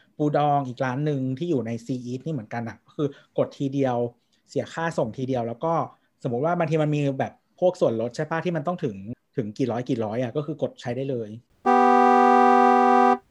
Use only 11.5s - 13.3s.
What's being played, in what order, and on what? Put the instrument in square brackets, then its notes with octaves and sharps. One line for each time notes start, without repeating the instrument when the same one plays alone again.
[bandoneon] B3 G4